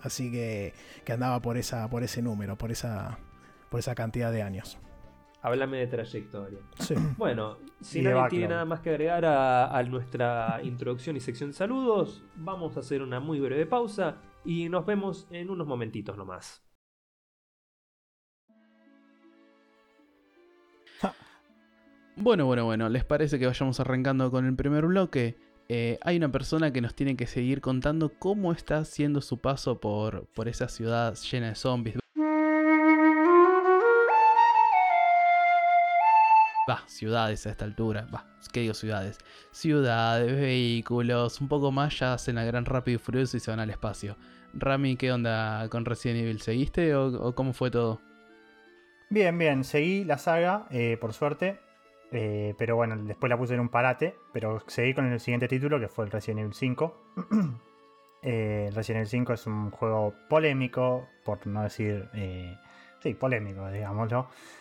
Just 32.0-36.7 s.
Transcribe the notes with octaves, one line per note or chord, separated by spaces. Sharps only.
D#4
F4
F#4
F#4
A#4
A5
A#5
A5
F#5
F5
A5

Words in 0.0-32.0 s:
Así que, que andaba por esa, por ese número, por esa, por esa cantidad de años. Háblame de trayectoria. Bueno, si nadie tiene nada más que agregar a, nuestra introducción y sección de saludos, vamos a hacer una muy breve pausa y nos vemos en unos momentitos nomás. Bueno, bueno, bueno, ¿les parece que vayamos arrancando con el primer bloque? Eh, hay una persona que nos tiene que seguir contando cómo está haciendo su paso por, por esa ciudad llena de zombies.